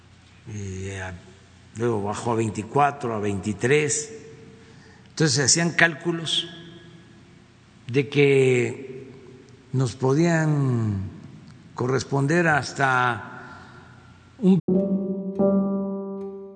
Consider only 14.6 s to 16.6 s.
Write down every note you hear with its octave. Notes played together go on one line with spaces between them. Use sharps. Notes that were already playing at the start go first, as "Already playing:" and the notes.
F#3
G3
G3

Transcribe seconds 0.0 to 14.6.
luego bajó a 24, a 23, entonces se hacían cálculos de que nos podían corresponder hasta un